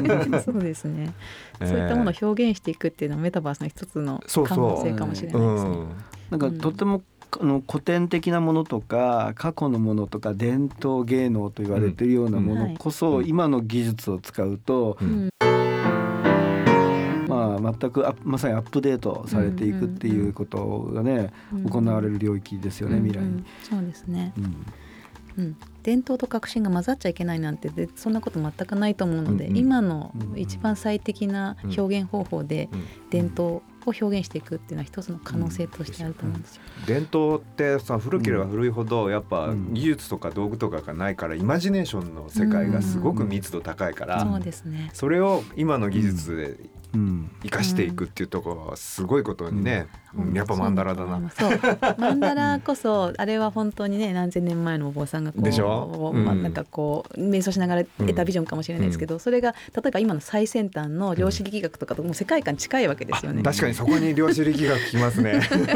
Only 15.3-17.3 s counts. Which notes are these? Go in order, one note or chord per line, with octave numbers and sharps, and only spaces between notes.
B2 F#3 A4
A2 F3
G2 E3 G3
F#2 C#3 F#3 A#4
D#3